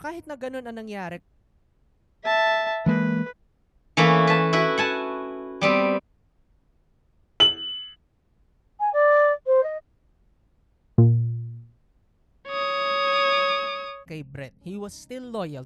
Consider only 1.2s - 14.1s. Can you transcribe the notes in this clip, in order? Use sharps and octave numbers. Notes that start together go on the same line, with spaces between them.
E5 A5
E3 G#3 A#3 B4
E3 A3 A#3 C#4 E4
B4 A5
E4 F#4 B4
F#5 G#5 A5
G3 B3 C4
F#7
G#5
D5
C5
D#5
A#2
C#5 D#6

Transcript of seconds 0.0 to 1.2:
kahit na ganun ang nangyari